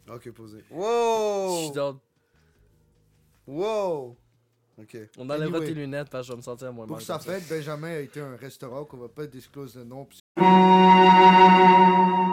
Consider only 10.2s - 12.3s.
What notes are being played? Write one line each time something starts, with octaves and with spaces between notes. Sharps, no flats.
F#3 A#5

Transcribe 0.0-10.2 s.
Ok, posé. Je Wow! suis down. Wow! Ok. On enlèvera Anyway. tes lunettes parce que je vais me sentir moins Pour mal. sa fête, Benjamin a été à un restaurant qu'on va pas disclose le nom parce